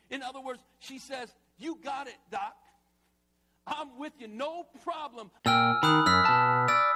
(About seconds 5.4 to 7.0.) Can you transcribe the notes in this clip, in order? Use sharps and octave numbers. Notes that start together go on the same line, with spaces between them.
A#2 G5 G#5 E6 F6
D#3 B5 D#6 F#6
F#2 E6 F6 B6
B2 A5
D5 E6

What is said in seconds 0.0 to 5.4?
In other words, she says, You got it, Doc. I'm with you. No problem.